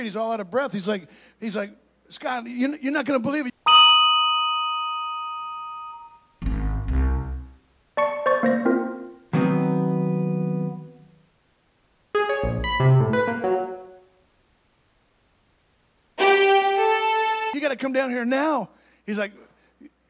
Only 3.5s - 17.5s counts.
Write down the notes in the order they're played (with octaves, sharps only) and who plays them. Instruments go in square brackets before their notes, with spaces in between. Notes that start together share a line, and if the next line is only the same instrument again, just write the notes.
[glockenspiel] A#5 D#6 D#7 F#7
[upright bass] G#1 C#4
C2
[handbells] D5 A5 C#6 C#7
C5 D5 C#6 A6
A#3 C5 A#6
C4 F4 A#4
[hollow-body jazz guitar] D#3 F#3 B3 C4 D#4
[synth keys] G#4
C#5
A#1
B5
C3
A2
B4
A#3
F#3
[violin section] G4
A4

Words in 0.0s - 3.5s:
He's all out of breath. He's like, he's like, Scott, you're not going to believe it.